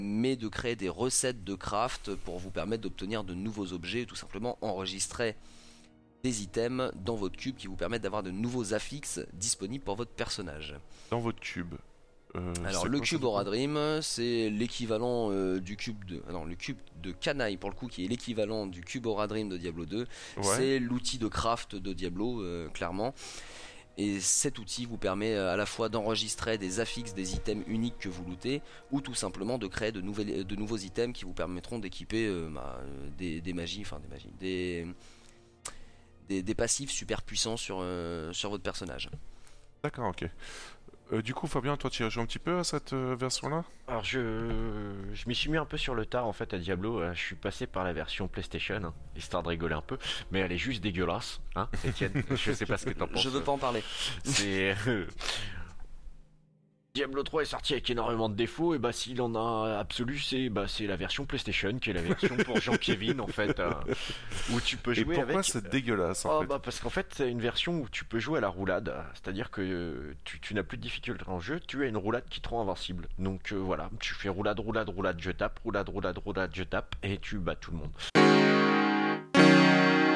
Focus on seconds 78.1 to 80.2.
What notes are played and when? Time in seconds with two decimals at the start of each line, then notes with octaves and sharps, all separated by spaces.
78.15 D#3 G#3 C#4 F#4
79.34 D#3 F#3 C#4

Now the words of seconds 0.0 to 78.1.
mais de créer des recettes de craft pour vous permettre d'obtenir de nouveaux objets, tout simplement enregistrer des items dans votre cube qui vous permettent d'avoir de nouveaux affixes disponibles pour votre personnage. Dans votre cube. Euh, Alors le cube Aura Dream, c'est l'équivalent euh, du cube de ah non, le cube de Canaille pour le coup qui est l'équivalent du cube Aura Dream de Diablo 2. Ouais. C'est l'outil de craft de Diablo euh, clairement. Et cet outil vous permet à la fois d'enregistrer des affixes, des items uniques que vous lootez, ou tout simplement de créer de, nouvelles, de nouveaux items qui vous permettront d'équiper bah, des, des magies, enfin des magies, des, des, des passifs super puissants sur, sur votre personnage. D'accord, ok. Euh, du coup, Fabien, toi, tu as joué un petit peu à cette euh, version-là? Alors je, je m'y suis mis un peu sur le tard en fait à Diablo. Euh, Je suis passé par la version PlayStation, hein, histoire de rigoler un peu. Mais elle est juste dégueulasse, hein, Etienne. je sais pas ce que t'en penses. Je veux pas en parler. C'est Diablo 3 est sorti avec énormément de défauts et bah s'il en a absolu c'est bah c'est la version PlayStation qui est la version pour Jean-Kevin en fait euh, où tu peux Et jouer pourquoi avec c'est dégueulasse en Oh, fait bah parce qu'en fait c'est une version où tu peux jouer à la roulade, c'est-à-dire que euh, tu, tu n'as plus de difficulté en jeu, tu as une roulade qui te rend invincible. Donc euh, voilà, tu fais roulade, roulade, roulade, je tape, roulade, roulade, roulade, je tape, et tu bats tout le monde.